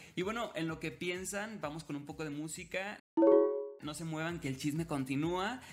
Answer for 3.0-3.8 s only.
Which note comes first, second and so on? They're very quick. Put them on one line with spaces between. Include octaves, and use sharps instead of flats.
E4 C#5 G#4 F#4